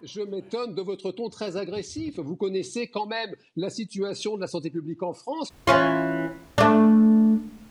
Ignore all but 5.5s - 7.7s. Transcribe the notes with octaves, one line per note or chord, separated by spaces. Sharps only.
E3 C#4 F4
A3 D4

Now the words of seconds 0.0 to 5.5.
Je m'étonne de votre ton très agressif. Vous connaissez quand même la situation de la santé publique en France.